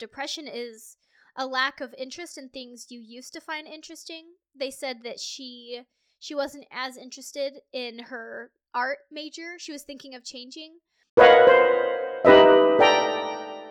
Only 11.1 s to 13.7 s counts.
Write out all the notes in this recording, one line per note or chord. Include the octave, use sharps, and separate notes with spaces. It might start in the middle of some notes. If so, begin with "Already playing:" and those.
A#4 B4 C#5 D#5 F5 F#5
C5
D#4 G4 B4 D#5 E5
A4 D5 G5 A#5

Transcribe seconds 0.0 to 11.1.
depression is a lack of interest in things you used to find interesting. They said that she she wasn't as interested in her art major. She was thinking of changing.